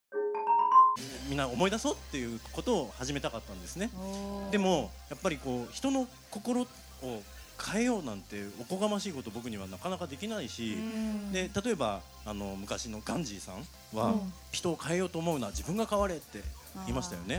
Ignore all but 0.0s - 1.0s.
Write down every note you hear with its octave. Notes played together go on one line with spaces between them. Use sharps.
C#4 E4 G#4 C#5
A5
A#5
B5
C6